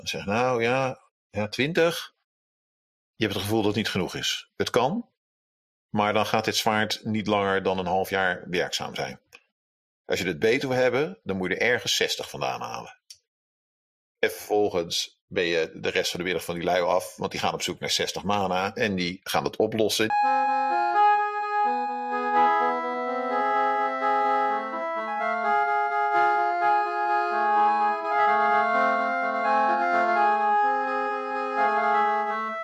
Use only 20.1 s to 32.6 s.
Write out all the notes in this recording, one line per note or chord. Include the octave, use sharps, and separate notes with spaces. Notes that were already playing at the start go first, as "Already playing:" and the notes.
Already playing: G#5
C4
C4
F4
G#4 G#5
G#4
G#4
B3
B3
G#4
E4 E5
B3
B3
C4
G#4
C4
C4
G#4
C4
A3
E4
A3
G#5
A3 F5
G#4
G#4
G#4
F4
F4
G#4 G#5
F4
G#4
A3
E4
G#4
G#4 G#5
F5
E5
A3 F5
F5
A3
C4
C4
A3
F5
C4 G#5
F4
F5
A3
F5
G#4 G#5
G#4
C4
G#4
C4
G#4
A3 F5
G#5
F5
G#4
E5
A3
A3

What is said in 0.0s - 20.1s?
En zeggen, nou ja, ja, 20. Je hebt het gevoel dat het niet genoeg is. Het kan, maar dan gaat dit zwaard niet langer dan een half jaar werkzaam zijn. Als je het beter wil hebben, dan moet je er ergens 60 vandaan halen. En vervolgens ben je de rest van de middag van die lui af, want die gaan op zoek naar 60 mana en die gaan het oplossen.